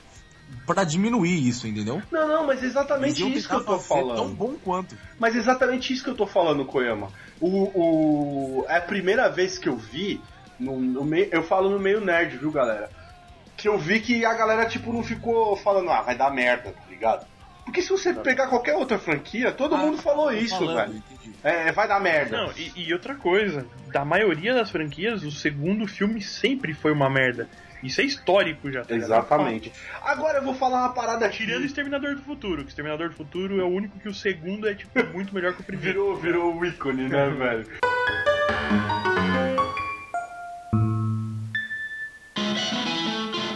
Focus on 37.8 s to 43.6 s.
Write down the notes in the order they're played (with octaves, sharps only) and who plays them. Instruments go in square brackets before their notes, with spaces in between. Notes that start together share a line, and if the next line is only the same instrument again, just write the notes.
[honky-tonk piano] B4
G#6
D5
D2
G#2
A#5
F#4
F#2
C4
C#6
D7
[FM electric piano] F5
A2
A6
[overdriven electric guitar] G#3 F4
E5 F#5
A3 B3
E4 G#5
A3
A3 F4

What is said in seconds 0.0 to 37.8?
pra diminuir isso, entendeu? Não, não, mas é exatamente isso que eu tô falando. tão bom quanto. Mas é exatamente isso que eu tô falando, Koyama. O, o, é a primeira vez que eu vi, no, no meio, eu falo no meio nerd, viu, galera? Que eu vi que a galera, tipo, não ficou falando, ah, vai dar merda, tá ligado? Porque se você pegar qualquer outra franquia, todo Ah, mundo falou isso, falando, velho. É, vai dar merda. Não, e, e outra coisa, da maioria das franquias, o segundo filme sempre foi uma merda. Isso é histórico já, tá ligado? Exatamente. Agora eu vou falar uma parada aqui. Tirando Exterminador do Futuro, que Exterminador do Futuro é o único que o segundo é, tipo, muito melhor que o primeiro. Virou, virou o ícone, né, velho?